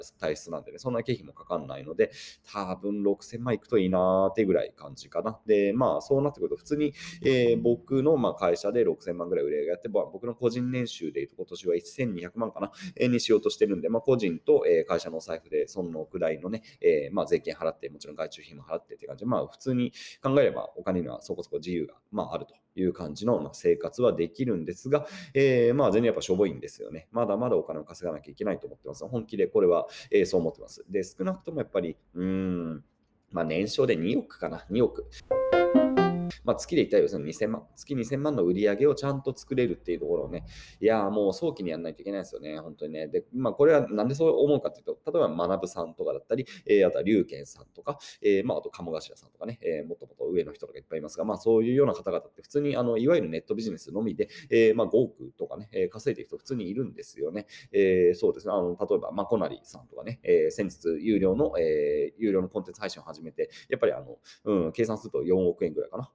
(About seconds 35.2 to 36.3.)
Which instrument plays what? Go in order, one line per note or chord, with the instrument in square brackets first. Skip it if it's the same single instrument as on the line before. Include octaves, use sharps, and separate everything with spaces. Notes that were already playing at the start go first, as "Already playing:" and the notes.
[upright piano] C5
[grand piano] F4 [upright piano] C5
[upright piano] C4 [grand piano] D#4
[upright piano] F3 [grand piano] G4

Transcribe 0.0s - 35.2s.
体質なんでね、そんな経費もかかんないので、多分6000万いくといいなーってぐらい感じかな。で、まあそうなってくると、普通に、えー、僕の、まあ、会社で6000万ぐらい売り上げやって、僕の個人年収でいうと今年は1200万かな、えにしようとしてるんで、まあ、個人と、え会社のお財布でそのくらいのね、えまあ、税金払って、もちろん外注費も払ってって感じで、まあ、普通に考えればお金にはそこそこ自由が、まあ、あるという感じの、ま生活はできるんですが、えー、まあ、全然やっぱしょぼいんですよね。まだまだお金を稼がなきゃいけないと思ってます。本気でこれは、えー、そう思ってます。で、少なくともやっぱり、うーん、まあ、年商で2億かな、2億。